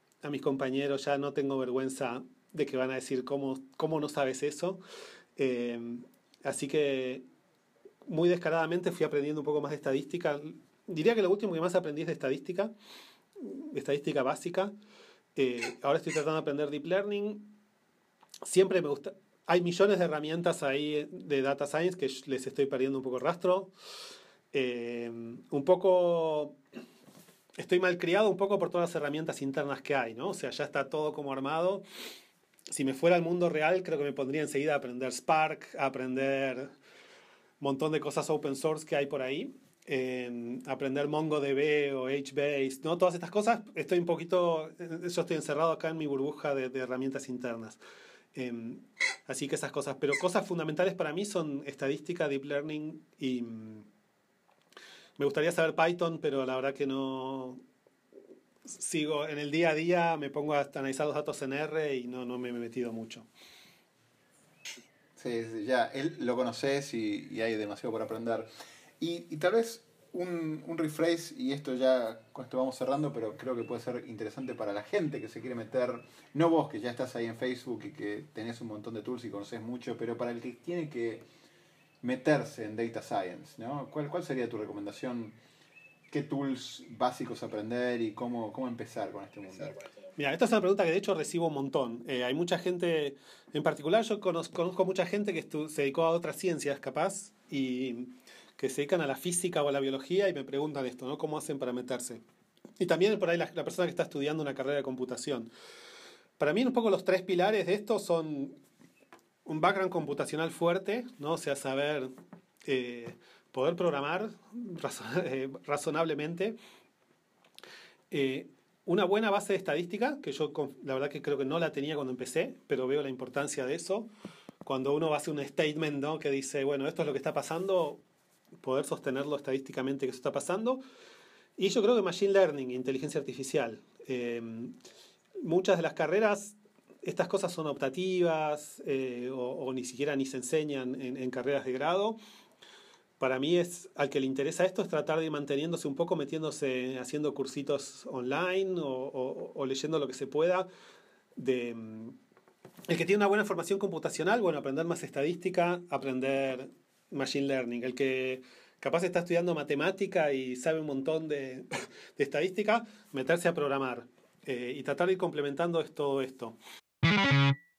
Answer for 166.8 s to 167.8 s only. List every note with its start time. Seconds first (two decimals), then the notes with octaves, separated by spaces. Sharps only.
167.04 E3
167.11 G#3
167.17 G3
167.24 C#4
167.31 C#3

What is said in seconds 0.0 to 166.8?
a mis compañeros, ya no tengo vergüenza de que van a decir cómo, cómo no sabes eso. Eh, así que muy descaradamente fui aprendiendo un poco más de estadística. Diría que lo último que más aprendí es de estadística, estadística básica. Eh, ahora estoy tratando de aprender Deep Learning. Siempre me gusta. Hay millones de herramientas ahí de Data Science que les estoy perdiendo un poco el rastro. Eh, un poco. Estoy mal criado un poco por todas las herramientas internas que hay, ¿no? O sea, ya está todo como armado. Si me fuera al mundo real, creo que me pondría enseguida a aprender Spark, a aprender un montón de cosas open source que hay por ahí aprender MongoDB o HBase, ¿no? Todas estas cosas, estoy un poquito, yo estoy encerrado acá en mi burbuja de, herramientas internas. Em, así que esas cosas, pero cosas fundamentales para mí son estadística, deep learning y mm, me gustaría saber Python, pero la verdad que no sigo en el día a día, me pongo a analizar los datos en R y no, no me he metido mucho. Sí, ya, él lo conoces y, y hay demasiado por aprender. Y, tal vez un, un, rephrase, y esto ya con esto vamos cerrando, pero creo que puede ser interesante para la gente que se quiere meter, no vos que ya estás ahí en Facebook y que tenés un montón de tools y conoces mucho, pero para el que tiene que meterse en Data Science, ¿no? ¿Cuál, cuál sería tu recomendación qué tools básicos aprender y cómo, cómo empezar con este mundo. Mira, esta es una pregunta que de hecho recibo un montón. Eh, hay mucha gente, en particular yo conozco, conozco mucha gente que se dedicó a otras ciencias capaz y que se dedican a la física o a la biología y me preguntan esto, ¿no? ¿Cómo hacen para meterse? Y también por ahí la, la persona que está estudiando una carrera de computación. Para mí un poco los tres pilares de esto son un background computacional fuerte, ¿no? O sea, saber eh, poder programar eh, razonablemente. Eh, una buena base de estadística, que yo la verdad que creo que no la tenía cuando empecé, pero veo la importancia de eso. Cuando uno hacer un statement ¿no? que dice, bueno, esto es lo que está pasando, poder sostenerlo estadísticamente que eso está pasando. Y yo creo que Machine Learning, inteligencia artificial. muchas de las carreras estas cosas son optativas o, ni siquiera ni se enseñan en, carreras de grado para mí es, al que le interesa esto, es tratar de manteniéndose un poco, metiéndose, haciendo cursitos online o, leyendo lo que se pueda. De, el que tiene una buena formación computacional, bueno, aprender más estadística, aprender machine learning. El que capaz está estudiando matemática y sabe un montón de, estadística, meterse a programar eh, y tratar de ir complementando todo esto.